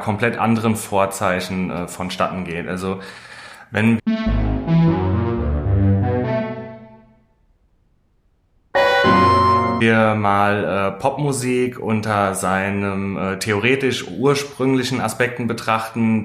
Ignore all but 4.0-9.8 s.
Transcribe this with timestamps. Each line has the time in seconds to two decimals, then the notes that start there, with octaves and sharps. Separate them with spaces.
4.07 A3
4.26 G#1
4.67 E3
4.88 F#2
5.13 A#2
5.37 D2
5.65 G2
6.02 B2
6.24 A3
8.75 B4 C#5 G5 A#6
9.04 F#2 A#2 C4 C6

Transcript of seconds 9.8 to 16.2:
wir mal äh, Popmusik unter seinem äh, theoretisch ursprünglichen Aspekten betrachten,